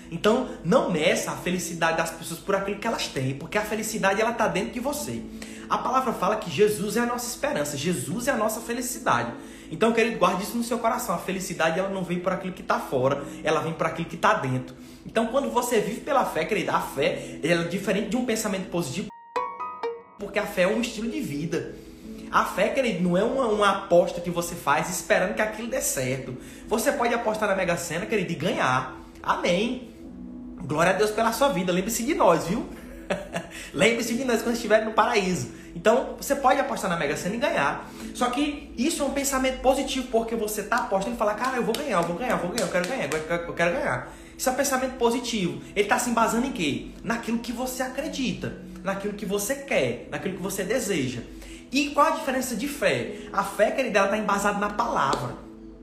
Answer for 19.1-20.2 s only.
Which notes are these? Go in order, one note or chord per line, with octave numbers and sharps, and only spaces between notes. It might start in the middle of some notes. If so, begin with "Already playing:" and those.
Already playing: A#5
B4 A#5 C#6
B5 D#6
A#4